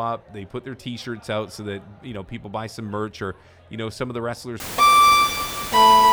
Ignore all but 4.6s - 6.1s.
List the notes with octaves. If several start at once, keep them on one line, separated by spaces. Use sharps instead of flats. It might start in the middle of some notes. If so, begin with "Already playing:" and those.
D6
A3 B5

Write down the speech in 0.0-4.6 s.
up, they put their T-shirts out so that you know people buy some merch, or you know some of the wrestlers